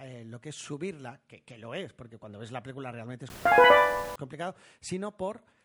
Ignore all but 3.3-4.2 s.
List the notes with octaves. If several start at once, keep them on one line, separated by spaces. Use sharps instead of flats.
F5
G#5
B4
B5
D5